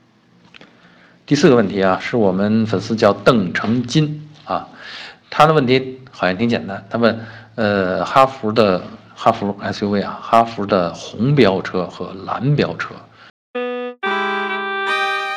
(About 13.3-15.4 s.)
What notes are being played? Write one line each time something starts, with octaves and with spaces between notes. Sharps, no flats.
B3
G#3 E4 G4
G4
D#5 G5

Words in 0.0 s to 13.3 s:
第四个问题啊，是我们粉丝叫邓成金啊，他的问题。好像挺简单。他问，呃，哈弗的 哈弗 SUV 啊，哈弗的红标车和蓝标车